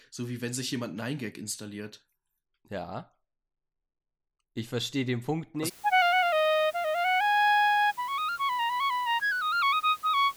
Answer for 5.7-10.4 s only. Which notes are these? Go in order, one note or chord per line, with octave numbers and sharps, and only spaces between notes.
G#5
F#5
F5
F#5
F5
D#5
F5
D#5
F5
F#5
G#5
B5
C#6
D#6
F6
C#6
B5
A#5
B5
C#6
B5
A#5
G#6
F#6
D#6
F6
C#6
D#6
D#6
D#6
C#6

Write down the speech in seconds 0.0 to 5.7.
So wie wenn sich jemand 9gag installiert. Ja. Ich verstehe den Punkt nicht.